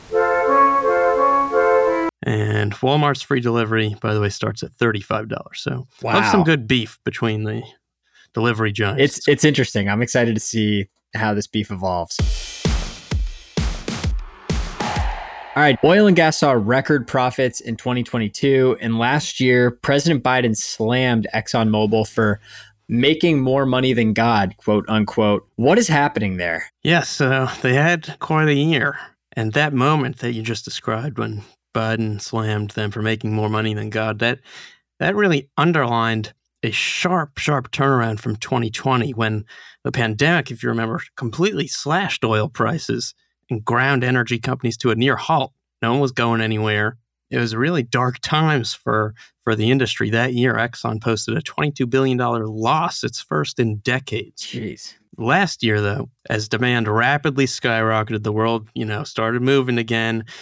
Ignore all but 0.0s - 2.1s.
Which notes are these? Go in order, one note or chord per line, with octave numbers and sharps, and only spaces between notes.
F4 A4 C5
C#4
F4 A4 C5
C#4
F4 A4 C5
E4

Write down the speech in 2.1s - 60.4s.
And Walmart's free delivery, by the way, starts at $35. So wow. have some good beef between the delivery giants. It's it's interesting. I'm excited to see how this beef evolves. All right, oil and gas saw record profits in 2022. And last year, President Biden slammed ExxonMobil for making more money than God, quote unquote. What is happening there? Yes, so they had quite a year. And that moment that you just described when Biden slammed them for making more money than God, that that really underlined a sharp, sharp turnaround from 2020 when the pandemic, if you remember, completely slashed oil prices and ground energy companies to a near halt. No one was going anywhere it was really dark times for for the industry that year. Exxon posted a $22 billion loss, its first in decades. Jeez. Last year, though, as demand rapidly skyrocketed, the world, you know, started moving again.